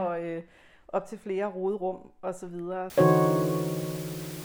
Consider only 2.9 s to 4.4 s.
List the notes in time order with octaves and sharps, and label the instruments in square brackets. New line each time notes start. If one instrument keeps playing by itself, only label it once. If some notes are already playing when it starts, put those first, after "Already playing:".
[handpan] D3 E3 D#4 F#4 C5 C#5